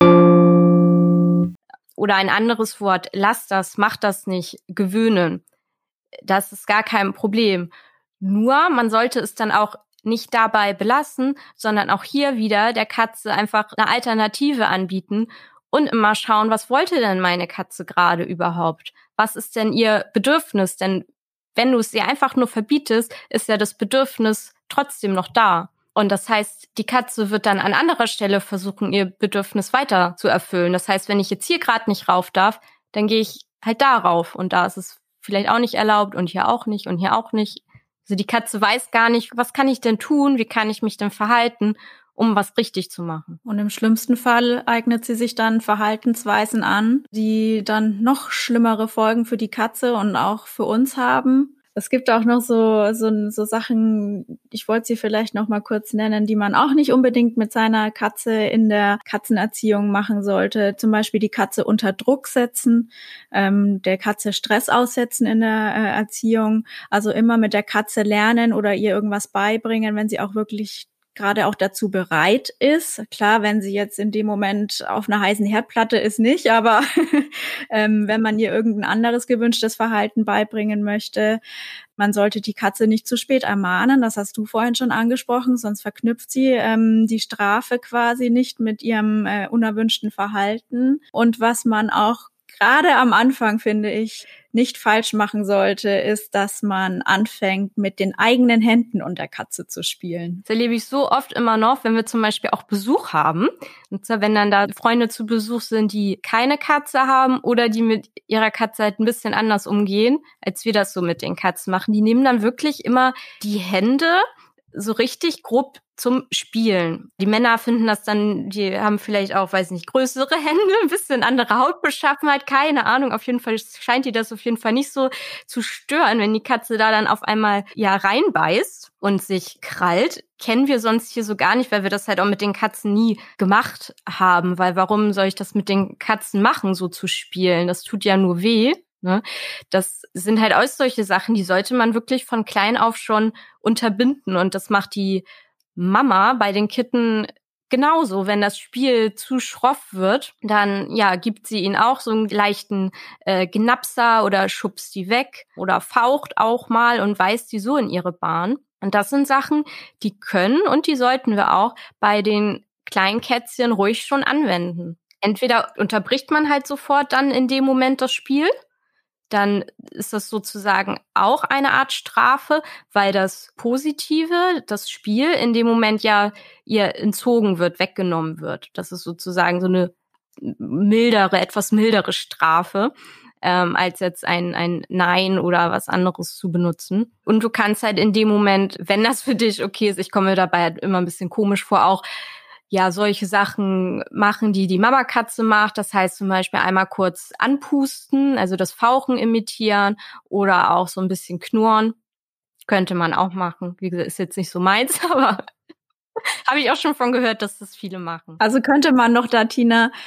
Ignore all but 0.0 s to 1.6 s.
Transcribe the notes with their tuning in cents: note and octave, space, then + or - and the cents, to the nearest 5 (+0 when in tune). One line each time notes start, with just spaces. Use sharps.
F3 +0 D4 -40 D6 +0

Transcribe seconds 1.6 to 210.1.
oder ein anderes Wort, lass das, mach das nicht, gewöhnen. Das ist gar kein Problem. Nur, man sollte es dann auch nicht dabei belassen, sondern auch hier wieder der Katze einfach eine Alternative anbieten und immer schauen, was wollte denn meine Katze gerade überhaupt? Was ist denn ihr Bedürfnis? Denn wenn du es ihr einfach nur verbietest, ist ja das Bedürfnis trotzdem noch da. Und das heißt, die Katze wird dann an anderer Stelle versuchen, ihr Bedürfnis weiter zu erfüllen. Das heißt, wenn ich jetzt hier gerade nicht rauf darf, dann gehe ich halt da rauf. Und da ist es vielleicht auch nicht erlaubt und hier auch nicht und hier auch nicht. Also die Katze weiß gar nicht, was kann ich denn tun, wie kann ich mich denn verhalten, um was richtig zu machen. Und im schlimmsten Fall eignet sie sich dann Verhaltensweisen an, die dann noch schlimmere Folgen für die Katze und auch für uns haben. Es gibt auch noch so, so, so Sachen, ich wollte sie vielleicht noch mal kurz nennen, die man auch nicht unbedingt mit seiner Katze in der Katzenerziehung machen sollte. Zum Beispiel die Katze unter Druck setzen, ähm, der Katze Stress aussetzen in der äh, Erziehung. Also immer mit der Katze lernen oder ihr irgendwas beibringen, wenn sie auch wirklich gerade auch dazu bereit ist. Klar, wenn sie jetzt in dem Moment auf einer heißen Herdplatte ist, nicht, aber ähm, wenn man ihr irgendein anderes gewünschtes Verhalten beibringen möchte, man sollte die Katze nicht zu spät ermahnen, das hast du vorhin schon angesprochen, sonst verknüpft sie ähm, die Strafe quasi nicht mit ihrem äh, unerwünschten Verhalten. Und was man auch gerade am Anfang, finde ich, nicht falsch machen sollte, ist, dass man anfängt, mit den eigenen Händen und der Katze zu spielen. Das erlebe ich so oft immer noch, wenn wir zum Beispiel auch Besuch haben. Und zwar, wenn dann da Freunde zu Besuch sind, die keine Katze haben oder die mit ihrer Katze halt ein bisschen anders umgehen, als wir das so mit den Katzen machen. Die nehmen dann wirklich immer die Hände so richtig grob zum Spielen. Die Männer finden das dann, die haben vielleicht auch, weiß nicht, größere Hände, ein bisschen andere Hautbeschaffenheit, keine Ahnung. Auf jeden Fall scheint die das auf jeden Fall nicht so zu stören, wenn die Katze da dann auf einmal ja reinbeißt und sich krallt. Kennen wir sonst hier so gar nicht, weil wir das halt auch mit den Katzen nie gemacht haben. Weil warum soll ich das mit den Katzen machen, so zu spielen? Das tut ja nur weh. Ne? Das sind halt auch solche Sachen, die sollte man wirklich von klein auf schon unterbinden. Und das macht die Mama bei den Kitten genauso. Wenn das Spiel zu schroff wird, dann ja gibt sie ihnen auch so einen leichten äh, Gnapser oder schubst die weg oder faucht auch mal und weist die so in ihre Bahn. Und das sind Sachen, die können und die sollten wir auch bei den kleinen Kätzchen ruhig schon anwenden. Entweder unterbricht man halt sofort dann in dem Moment das Spiel dann ist das sozusagen auch eine Art Strafe, weil das Positive, das Spiel in dem Moment ja ihr entzogen wird, weggenommen wird. Das ist sozusagen so eine mildere, etwas mildere Strafe. Ähm, als jetzt ein, ein Nein oder was anderes zu benutzen. Und du kannst halt in dem Moment, wenn das für dich okay ist, ich komme dabei halt immer ein bisschen komisch vor, auch ja solche Sachen machen, die die Mamakatze macht. Das heißt zum Beispiel einmal kurz anpusten, also das Fauchen imitieren oder auch so ein bisschen knurren. Könnte man auch machen. Wie gesagt, ist jetzt nicht so meins, aber habe ich auch schon von gehört, dass das viele machen. Also könnte man noch da, Tina,